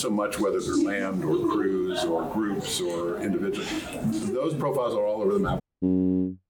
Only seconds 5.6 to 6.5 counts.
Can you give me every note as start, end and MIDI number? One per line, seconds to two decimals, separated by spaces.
5.82 6.29 42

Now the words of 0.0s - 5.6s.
so much whether they're land or cruise or groups or individuals Those profiles are all over the map.